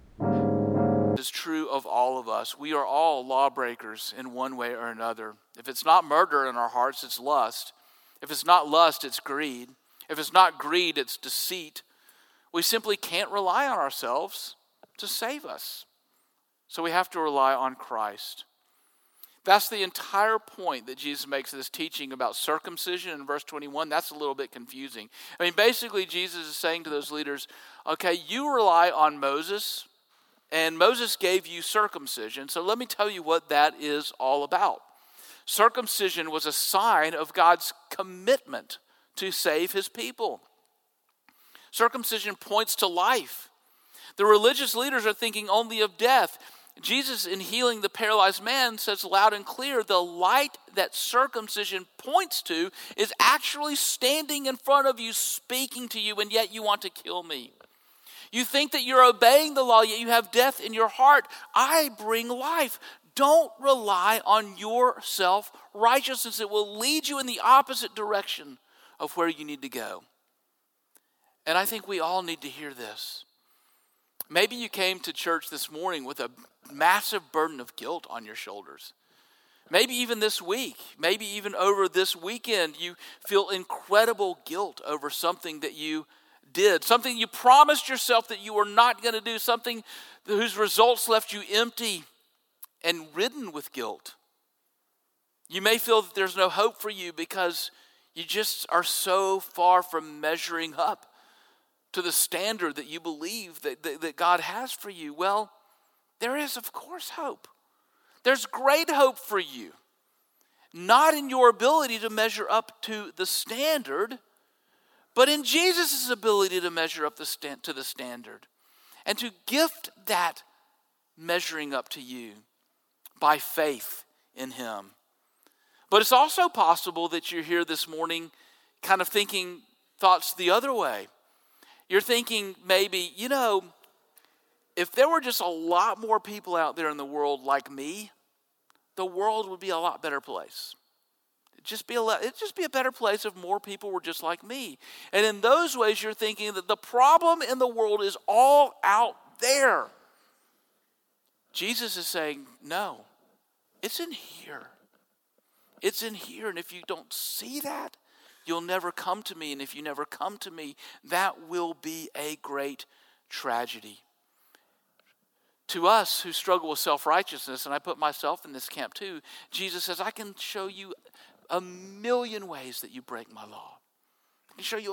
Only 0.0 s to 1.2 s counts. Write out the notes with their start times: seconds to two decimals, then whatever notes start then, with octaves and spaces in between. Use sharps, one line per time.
0.20 G#2 D3 G3 A#3 C#4
0.74 D3 G3 A#3 C#4